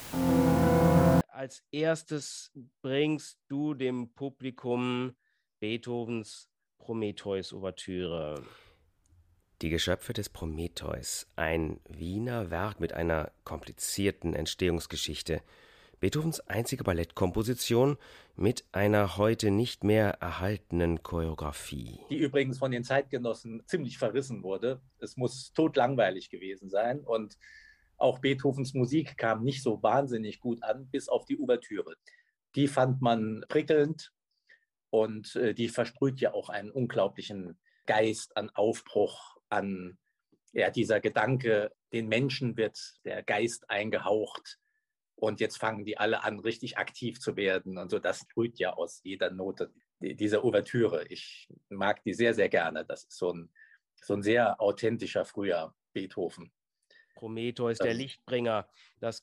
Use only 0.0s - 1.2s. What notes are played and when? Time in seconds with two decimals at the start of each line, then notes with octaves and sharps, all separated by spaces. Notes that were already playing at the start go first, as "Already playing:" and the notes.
0.13 F1 C4
0.24 C4
0.29 E3
0.35 C#4
0.46 F1 A3
0.63 E3 A#3
0.79 F1 B3
0.87 D3 D4
0.96 C3 C#4
1.05 C4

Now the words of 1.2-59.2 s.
als erstes bringst du dem Publikum Beethovens Prometheus-Ouvertüre. Die Geschöpfe des Prometheus, ein Wiener Werk mit einer komplizierten Entstehungsgeschichte, Beethovens einzige Ballettkomposition mit einer heute nicht mehr erhaltenen Choreografie. Die übrigens von den Zeitgenossen ziemlich verrissen wurde. Es muss totlangweilig gewesen sein und auch Beethovens Musik kam nicht so wahnsinnig gut an, bis auf die Ouvertüre. Die fand man prickelnd und äh, die versprüht ja auch einen unglaublichen Geist an Aufbruch, an ja, dieser Gedanke, den Menschen wird der Geist eingehaucht und jetzt fangen die alle an, richtig aktiv zu werden und so. Das sprüht ja aus jeder Note dieser Ouvertüre. Ich mag die sehr, sehr gerne. Das ist so ein, so ein sehr authentischer früher Beethoven. Prometheus, der Lichtbringer. Das